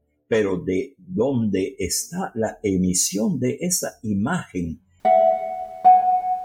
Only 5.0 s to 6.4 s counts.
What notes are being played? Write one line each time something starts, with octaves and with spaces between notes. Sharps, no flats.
E5 F#5
F#5 G#5